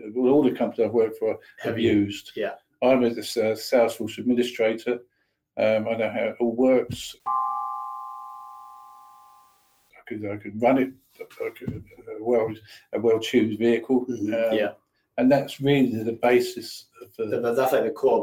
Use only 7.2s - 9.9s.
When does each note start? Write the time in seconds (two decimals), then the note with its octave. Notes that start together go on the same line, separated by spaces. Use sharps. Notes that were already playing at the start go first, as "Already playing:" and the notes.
7.26 G5 G#5 C6 D6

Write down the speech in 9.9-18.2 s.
I could I could run it. I could, a well a well tuned vehicle. Mm-hmm. Um, yeah. And that's really the basis of the, that's like the core.